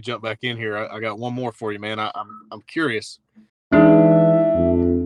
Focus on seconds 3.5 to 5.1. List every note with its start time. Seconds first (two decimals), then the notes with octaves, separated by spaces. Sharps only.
3.72 E3 G#3 D4 D#4 G#4 E5
4.55 F2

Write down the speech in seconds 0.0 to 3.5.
jump back in here. I, I got one more for you, man. I, I'm I'm curious.